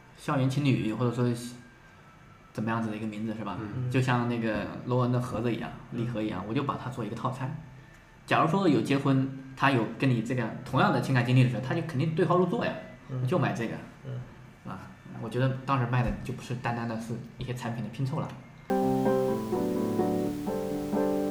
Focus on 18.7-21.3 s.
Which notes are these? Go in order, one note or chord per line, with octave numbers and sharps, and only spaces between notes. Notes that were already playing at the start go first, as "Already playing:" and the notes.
Already playing: G3 C4 G4 C5
C3
G3 C4 G4 C5
A2
F#3 B3 D4
A2
F#3 B3 D4
D3
G3 D4 A4 C5
D3
G3 D4 A4 C5